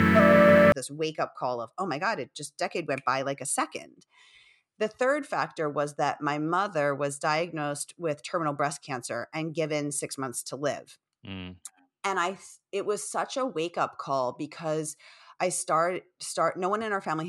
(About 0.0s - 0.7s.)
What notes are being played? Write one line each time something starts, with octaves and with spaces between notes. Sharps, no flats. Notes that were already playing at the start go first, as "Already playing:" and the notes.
Already playing: F#2 E3 A3
E5
D5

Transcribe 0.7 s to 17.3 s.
this wake up call of oh my god it just decade went by like a second. The third factor was that my mother was diagnosed with terminal breast cancer and given 6 months to live. Mm, and i it was such a wake up call because i start start no one in our family